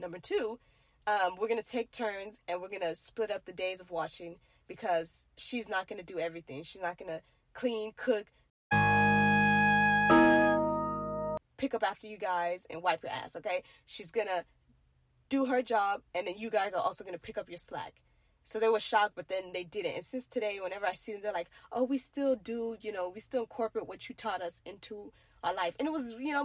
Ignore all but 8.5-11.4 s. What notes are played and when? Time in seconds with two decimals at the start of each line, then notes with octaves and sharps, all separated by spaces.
8.72 G#1 G#5
10.10 B3 E4 A#4 D#5 E6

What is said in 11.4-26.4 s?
pick up after you guys, and wipe your ass, okay? She's gonna do her job, and then you guys are also gonna pick up your slack. So they were shocked, but then they didn't. And since today, whenever I see them, they're like, "Oh, we still do, you know, we still incorporate what you taught us into our life." And it was, you know,